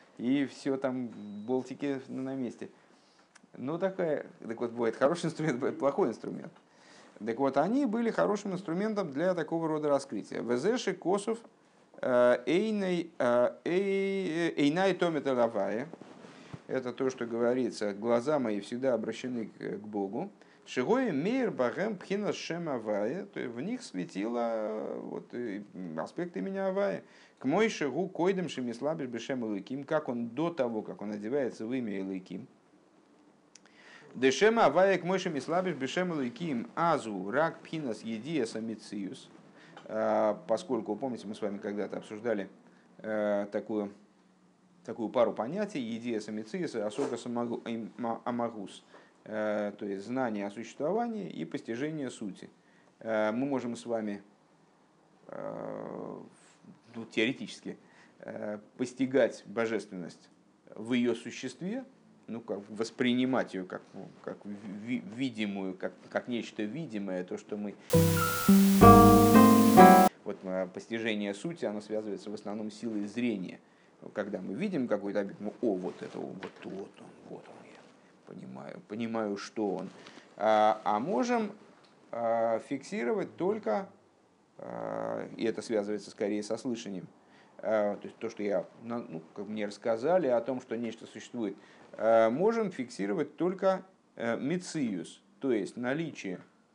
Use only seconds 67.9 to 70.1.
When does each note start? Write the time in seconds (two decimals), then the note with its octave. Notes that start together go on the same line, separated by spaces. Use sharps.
67.93 G2 E3 B4
68.17 E6 F6
68.48 G3
68.81 G1 G#2 G3 A#3 D#4
69.34 A3 C4 C5 D#5
69.77 F#3 G3 E4